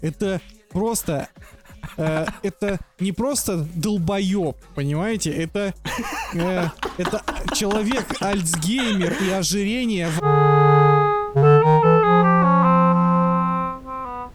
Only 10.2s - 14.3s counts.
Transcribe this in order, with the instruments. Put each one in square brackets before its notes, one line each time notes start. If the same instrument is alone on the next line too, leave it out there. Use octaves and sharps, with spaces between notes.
[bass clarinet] D3 [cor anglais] G#4
[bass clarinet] C#3
[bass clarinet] D3 [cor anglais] A4
[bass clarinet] D#3 [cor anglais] A#4
[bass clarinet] E3 [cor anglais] A4
[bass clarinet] F3 [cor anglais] G#4
[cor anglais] G4
C#4
C4
C4
C4
B3